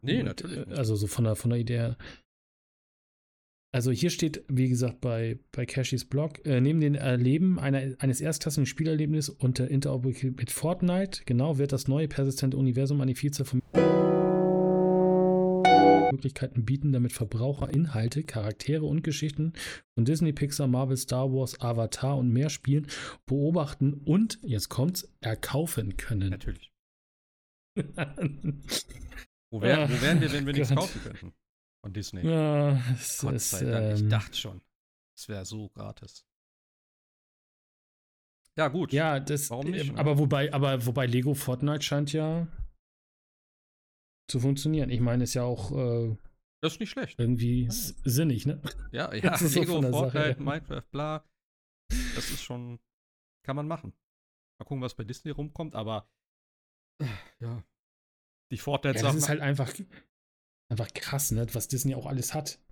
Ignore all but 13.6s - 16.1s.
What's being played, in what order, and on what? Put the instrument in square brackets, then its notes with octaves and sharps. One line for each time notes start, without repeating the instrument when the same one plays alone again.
[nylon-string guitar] D#3 E4 B4 [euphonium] F#3
[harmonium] G2 E3 [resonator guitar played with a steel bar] F#5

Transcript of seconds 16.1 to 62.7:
Möglichkeiten bieten, damit Verbraucher Inhalte, Charaktere und Geschichten von Disney, Pixar, Marvel, Star Wars, Avatar und mehr spielen, beobachten und, jetzt kommt's, erkaufen können. Natürlich. wo, wär, wo wären wir, wenn wir nichts kaufen könnten? Von Disney. Ja, Gott sei Dank, ich ähm, dachte schon. Es wäre so gratis. Ja, gut. Ja, das. Warum nicht? Äh, aber wobei, aber wobei Lego Fortnite scheint ja zu funktionieren. Ich meine, ist ja auch. Äh, das ist nicht schlecht. Irgendwie sinnig, ne? Ja, ja. Lego, so Fortnite, Sache. Minecraft, bla. Das ist schon. Kann man machen. Mal gucken, was bei Disney rumkommt, aber. Ja. Die Fortnite-Sachen. Ja, das ist halt einfach. Einfach krass, ne? Was Disney auch alles hat.